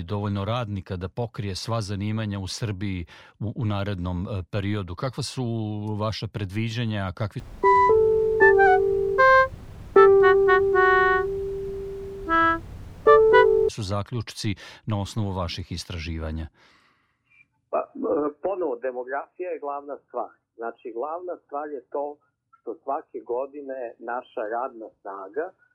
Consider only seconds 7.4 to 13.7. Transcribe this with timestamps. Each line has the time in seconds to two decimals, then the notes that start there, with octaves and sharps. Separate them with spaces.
7.64 G4 B5
7.89 A4
8.41 G4 A5
8.58 G5
8.67 F#5
9.18 C5
9.96 G4 A4
10.23 F#4
10.48 F#4
10.74 F#4
12.29 E4
13.07 A4 D5
13.33 G4 B4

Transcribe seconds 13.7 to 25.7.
su zaključci na osnovu vaših istraživanja? Pa, ponovo, demografija je glavna stvar. Znači, glavna stvar je to što svake godine naša radna snaga–